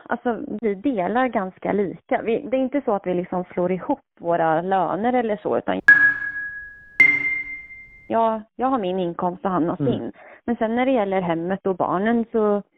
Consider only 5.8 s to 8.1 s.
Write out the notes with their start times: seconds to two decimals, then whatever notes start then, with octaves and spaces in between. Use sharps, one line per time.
5.88 G#6
7.00 C7